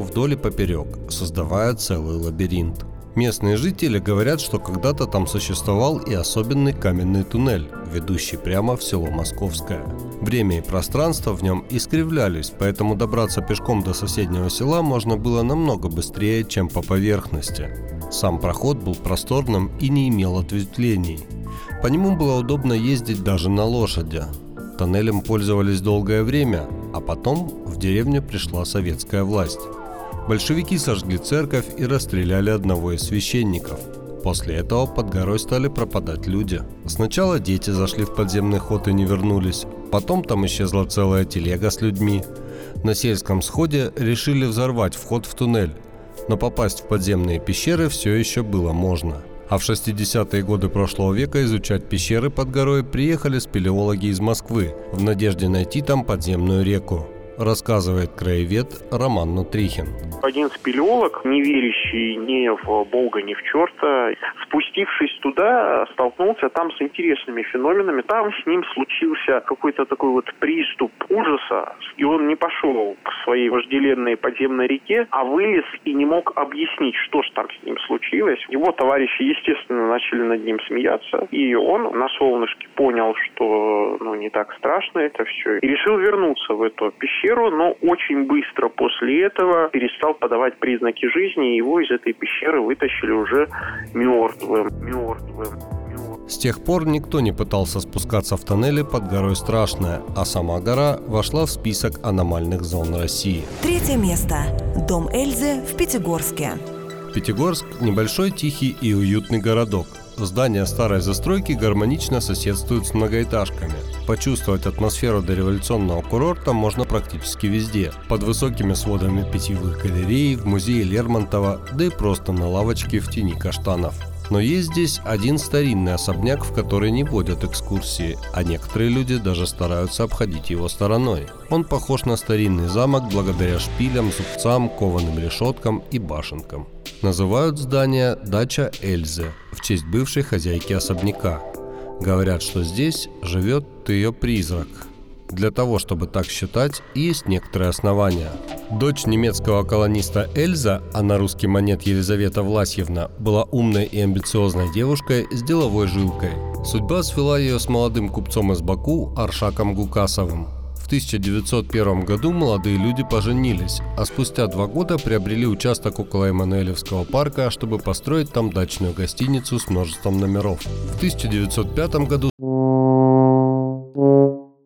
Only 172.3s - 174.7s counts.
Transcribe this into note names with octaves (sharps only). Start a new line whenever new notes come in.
C3
C#3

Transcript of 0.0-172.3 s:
вдоль и поперек, создавая целый лабиринт. Местные жители говорят, что когда-то там существовал и особенный каменный туннель, ведущий прямо в село Московское. Время и пространство в нем искривлялись, поэтому добраться пешком до соседнего села можно было намного быстрее, чем по поверхности. Сам проход был просторным и не имел ответвлений. По нему было удобно ездить даже на лошади. Тоннелем пользовались долгое время, а потом в деревню пришла советская власть. Большевики сожгли церковь и расстреляли одного из священников. После этого под горой стали пропадать люди. Сначала дети зашли в подземный ход и не вернулись. Потом там исчезла целая телега с людьми. На сельском сходе решили взорвать вход в туннель. Но попасть в подземные пещеры все еще было можно– а в 60-е годы прошлого века изучать пещеры под горой приехали спелеологи из Москвы в надежде найти там подземную реку рассказывает краевед Роман Нутрихин. Один спелеолог, не верящий ни в Бога, ни в черта, спустившись туда, столкнулся там с интересными феноменами. Там с ним случился какой-то такой вот приступ ужаса, и он не пошел к своей вожделенной подземной реке, а вылез и не мог объяснить, что же там с ним случилось. Его товарищи, естественно, начали над ним смеяться, и он на солнышке понял, что ну, не так страшно это все, и решил вернуться в эту пещеру пещеру, но очень быстро после этого перестал подавать признаки жизни, и его из этой пещеры вытащили уже мертвым. Мертвым. С тех пор никто не пытался спускаться в тоннели под горой Страшная, а сама гора вошла в список аномальных зон России. Третье место. Дом Эльзы в Пятигорске. Пятигорск– небольшой, тихий и уютный городок. Здания старой застройки гармонично соседствуют с многоэтажками. Почувствовать атмосферу дореволюционного курорта можно практически везде. Под высокими сводами питьевых галерей, в музее Лермонтова, да и просто на лавочке в тени каштанов. Но есть здесь один старинный особняк, в который не водят экскурсии, а некоторые люди даже стараются обходить его стороной. Он похож на старинный замок благодаря шпилям, зубцам, кованым решеткам и башенкам. Называют здание «Дача Эльзы» в честь бывшей хозяйки особняка. Говорят, что здесь живет ее призрак. Для того, чтобы так считать, есть некоторые основания. Дочь немецкого колониста Эльза, а на русский монет Елизавета Власьевна, была умной и амбициозной девушкой с деловой жилкой. Судьба свела ее с молодым купцом из Баку Аршаком Гукасовым. В 1901 году молодые люди поженились, а спустя два года приобрели участок около Эммануэлевского парка, чтобы построить там дачную гостиницу с множеством номеров. В 1905 году